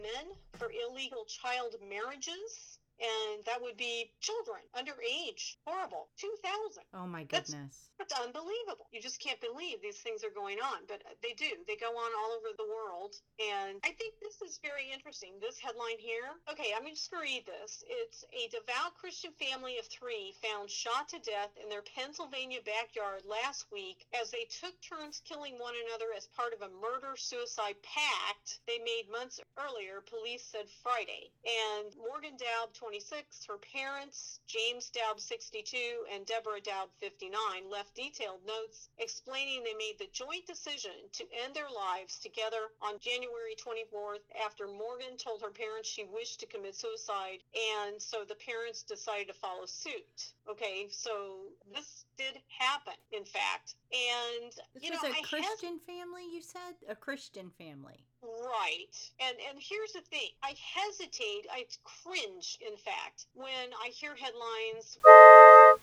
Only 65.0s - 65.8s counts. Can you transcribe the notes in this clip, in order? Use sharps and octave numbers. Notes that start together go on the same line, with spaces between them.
A4 C5 D#5 D#6